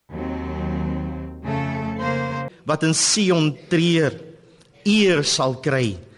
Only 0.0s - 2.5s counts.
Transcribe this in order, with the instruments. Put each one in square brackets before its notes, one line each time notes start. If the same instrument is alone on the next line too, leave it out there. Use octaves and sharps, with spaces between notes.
[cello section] D#2 F#3 C4
F2 C#3 A3 A4
C#3 A#3 C5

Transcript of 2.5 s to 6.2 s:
wat in Sion treur, eer sal kry